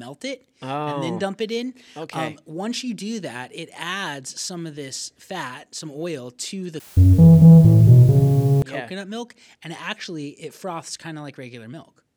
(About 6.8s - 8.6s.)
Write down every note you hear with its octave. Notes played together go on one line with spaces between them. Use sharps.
F#2
E3
E3
A2
B2
C#3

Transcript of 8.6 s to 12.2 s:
Yeah. coconut milk, and actually it froths kind of like regular milk.